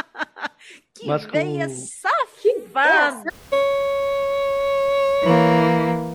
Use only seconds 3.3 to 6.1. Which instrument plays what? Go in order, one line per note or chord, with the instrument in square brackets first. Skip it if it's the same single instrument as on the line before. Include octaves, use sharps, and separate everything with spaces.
[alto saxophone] C#5
[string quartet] E3 A#3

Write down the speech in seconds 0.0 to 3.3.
Que Mas com- veia Velha safada!